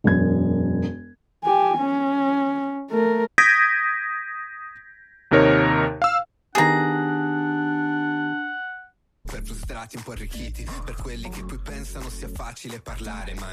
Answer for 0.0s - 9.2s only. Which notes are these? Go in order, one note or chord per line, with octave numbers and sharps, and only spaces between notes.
E1 F#2 G#6
G4 G#5
C#4
A3 A#4
D#6 G6 G#6 A#6 B6 D7
D#2 C3 D#4 A#4 C#5
F5 E6
D#3 B3 D4 G4 G#4 F#5 A#5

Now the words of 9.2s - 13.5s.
per frustrati un po' arricchiti. Per quelli che poi pensano sia facile parlare, ma